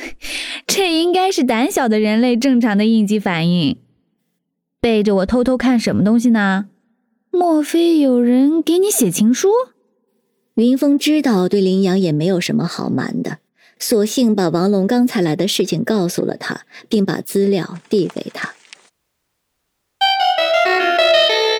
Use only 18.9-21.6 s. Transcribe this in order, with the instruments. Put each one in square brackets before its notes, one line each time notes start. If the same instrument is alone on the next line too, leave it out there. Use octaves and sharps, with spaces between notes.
[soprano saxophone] G5
F#5
E5
F5
F#4
F4
E5
D#5
A4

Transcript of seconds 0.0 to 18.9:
这应该是胆小的人类正常的应激反应。背着我偷偷看什么东西呢？莫非有人给你写情书？云峰知道对林阳也没有什么好瞒的，索性把王龙刚才来的事情告诉了他，并把资料递给他。